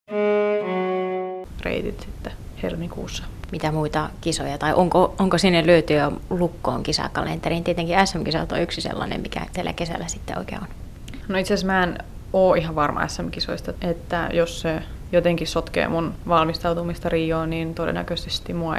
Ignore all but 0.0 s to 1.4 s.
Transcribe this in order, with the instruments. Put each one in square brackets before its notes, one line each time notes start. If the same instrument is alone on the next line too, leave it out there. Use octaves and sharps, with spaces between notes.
[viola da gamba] G#3
F#3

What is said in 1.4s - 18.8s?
reitit sitten helmikuussa. Mitä muita kisoja, tai onko, onko sinne löytyy jo lukkoon kisakalenteriin? Tietenkin SM-kisat on yksi sellainen, mikä tällä kesällä sitten oikein on. No itse asiassa mä en ole ihan varma SM-kisoista, että jos se jotenkin sotkee mun valmistautumista Rioon, niin todennäköisesti mua